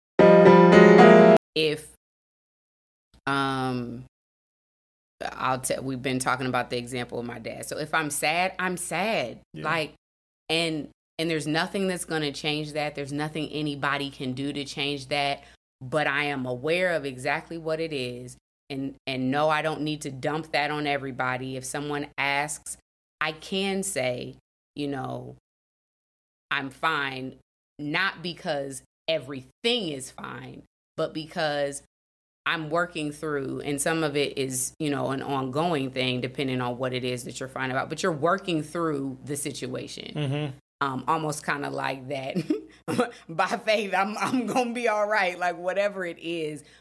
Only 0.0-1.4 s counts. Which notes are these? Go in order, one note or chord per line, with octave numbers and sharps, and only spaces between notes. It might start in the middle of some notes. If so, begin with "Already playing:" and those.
F3 G3 D#5
F3 G3
F#3 G#3
G#3 A#3 E5 F#5